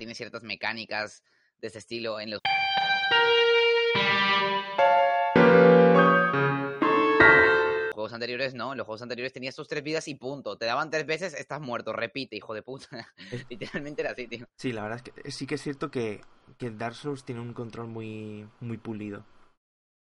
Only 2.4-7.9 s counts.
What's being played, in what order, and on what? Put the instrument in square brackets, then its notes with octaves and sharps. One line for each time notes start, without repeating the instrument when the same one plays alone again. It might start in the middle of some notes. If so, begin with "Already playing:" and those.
[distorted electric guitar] G5
G5
A#4
G3
[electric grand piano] C#5 F5 A5
F3 A#3 C#4 G4 B4
C#5 C#6 D#6 G6
C#3
[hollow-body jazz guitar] D#4 C6 [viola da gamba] A4 [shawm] C#5
[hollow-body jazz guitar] F#4 A5 [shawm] C5 [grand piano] F6 A#6 B6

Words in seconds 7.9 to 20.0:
juegos anteriores, no. En los juegos anteriores tenías tus tres vidas y punto. Te daban tres veces, estás muerto. Repite, hijo de puta. Literalmente era así, tío. Sí, la verdad es que sí que es cierto que, que Dark Souls tiene un control muy, muy pulido.